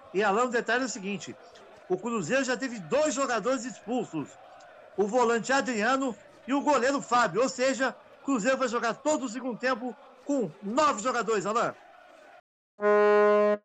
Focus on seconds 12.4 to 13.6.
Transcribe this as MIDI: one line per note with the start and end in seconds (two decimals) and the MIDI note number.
12.81 13.54 56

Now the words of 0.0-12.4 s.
E Alan, o detalhe é o seguinte: o Cruzeiro já teve dois jogadores expulsos. O volante Adriano e o goleiro Fábio. Ou seja, o Cruzeiro vai jogar todo o segundo tempo com nove jogadores, Alan.